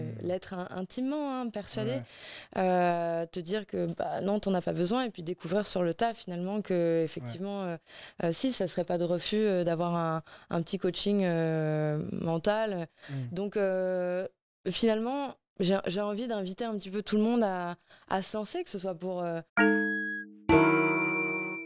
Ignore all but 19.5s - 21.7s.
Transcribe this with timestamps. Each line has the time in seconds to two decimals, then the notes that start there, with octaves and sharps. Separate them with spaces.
19.57 G#3 D#4 A4 G#6
20.49 D#3 F#3 E4 A#4 A5 D7